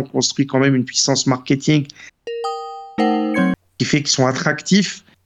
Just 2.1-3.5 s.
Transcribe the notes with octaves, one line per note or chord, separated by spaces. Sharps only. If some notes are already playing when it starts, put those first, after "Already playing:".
A#4
G5 D#6
A3 D#4 A#4 C5 F#5 G5
F#3 C4 C#5 C6 G#6 C#7